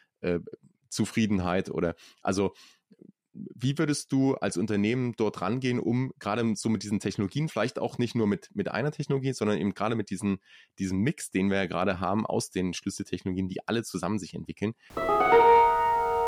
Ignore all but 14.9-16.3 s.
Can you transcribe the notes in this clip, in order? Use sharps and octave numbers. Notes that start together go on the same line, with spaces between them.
E5
G#4
F#5
A#4